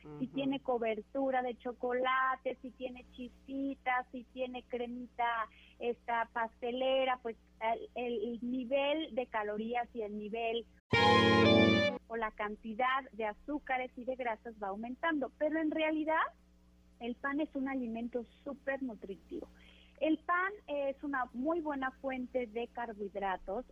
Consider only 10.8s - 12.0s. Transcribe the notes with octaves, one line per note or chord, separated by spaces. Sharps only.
F#2 A2 A#4 B4 G#5 C6
G3 B3 C#4 D5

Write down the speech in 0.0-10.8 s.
si tiene cobertura de chocolate, si tiene chispitas, si tiene cremita esta pastelera, pues el, el nivel de calorías y el nivel